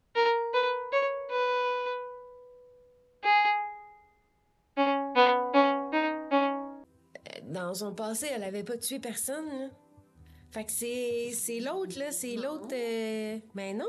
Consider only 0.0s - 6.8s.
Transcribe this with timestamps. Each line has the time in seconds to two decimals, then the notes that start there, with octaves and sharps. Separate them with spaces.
0.15 A#4
0.54 B4
0.92 C#5
1.30 B4
3.24 G#4
4.77 C#4
5.16 B3
5.54 C#4
5.93 D#4
6.31 C#4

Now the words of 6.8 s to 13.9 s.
dans son passé, elle avait pas tué personne. Là. Fait que c'est, c'est l'autre, là, c'est l'autre. euh, Ben non.